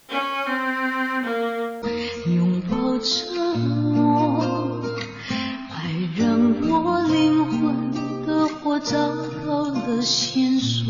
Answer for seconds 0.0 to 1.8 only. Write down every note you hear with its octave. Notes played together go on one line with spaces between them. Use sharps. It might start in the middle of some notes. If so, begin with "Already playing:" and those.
C#4
C4
A#3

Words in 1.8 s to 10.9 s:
拥抱着我。爱让我灵魂的火找到了线索。